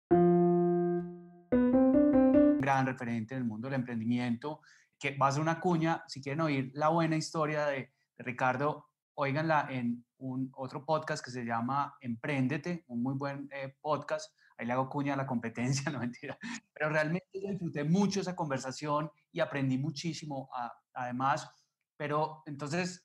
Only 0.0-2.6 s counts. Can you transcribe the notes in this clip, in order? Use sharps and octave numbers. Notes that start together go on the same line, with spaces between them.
F3
B3
C4
D4
C4
D4